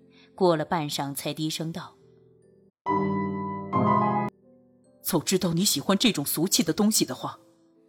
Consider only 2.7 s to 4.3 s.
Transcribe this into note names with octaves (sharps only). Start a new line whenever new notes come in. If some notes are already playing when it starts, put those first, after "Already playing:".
G2 D#3 G3 B5
C3 F3 G#3 C6
B5
G#5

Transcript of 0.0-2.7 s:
过了半晌，才低声道